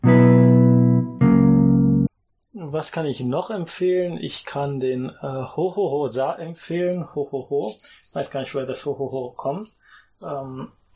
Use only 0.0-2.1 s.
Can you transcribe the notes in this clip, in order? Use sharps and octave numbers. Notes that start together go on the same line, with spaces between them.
B2 F#3 B3 E4 B4
C#2 C#3 F#3 A#3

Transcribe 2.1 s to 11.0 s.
Was kann ich noch empfehlen? Ich kann den äh, Hohoho Sa empfehlen. Hohoho. Weiß gar nicht, woher das Hohoho kommt. Ähm,